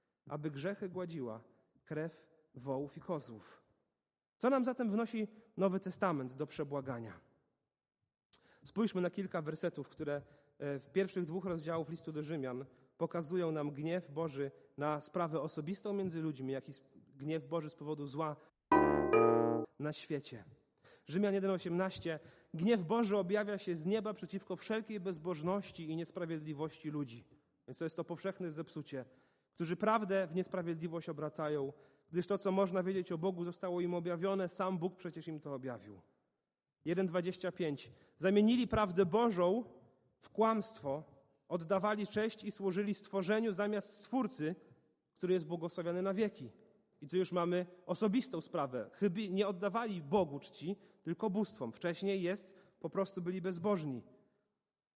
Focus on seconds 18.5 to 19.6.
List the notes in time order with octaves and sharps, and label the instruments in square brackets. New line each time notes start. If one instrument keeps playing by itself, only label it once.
[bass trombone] D2 [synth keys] D#4 G4 [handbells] F4 [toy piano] B5
[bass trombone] A#2 [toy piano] A4